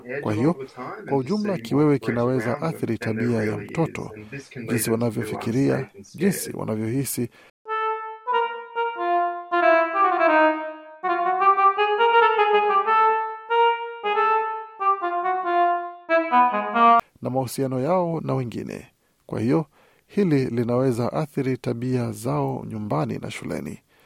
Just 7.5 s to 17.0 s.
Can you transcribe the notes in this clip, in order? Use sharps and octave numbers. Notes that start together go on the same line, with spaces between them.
A4
B4
A#4
A#4
F4
F4
E4
G4
F#4
F4
E4
D#4
F#4
F4
F#4
G4
G4
G#4
A#4
A#4
A4
G#4
G#4
G4
A4
A#4
G#4
A4
G4
F4
F#4
F4
E4
B3
G#3
A#3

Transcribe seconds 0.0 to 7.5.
Kwa hiyo, kwa ujumla, kiwewe kinaweza athiri tabia ya mtoto, jinsi wanavyofikiria, jinsi wanavyohisi